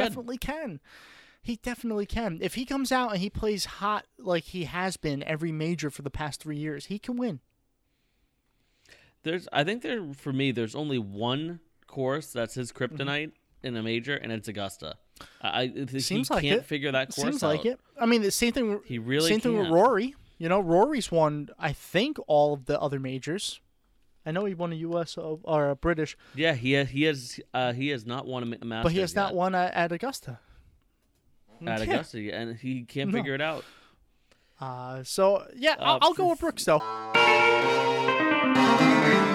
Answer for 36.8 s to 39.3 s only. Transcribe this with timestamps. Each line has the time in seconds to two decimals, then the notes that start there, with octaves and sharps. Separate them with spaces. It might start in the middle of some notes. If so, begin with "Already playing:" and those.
Already playing: A2
37.14 A#2 A#4
37.27 A4
37.39 A#4
37.62 C3
38.08 C5
38.20 D#4
38.31 D4
38.43 C4
38.55 C3 C4
38.67 A#3
38.78 D#3 C4
38.90 A3
39.02 D3 A3
39.12 G3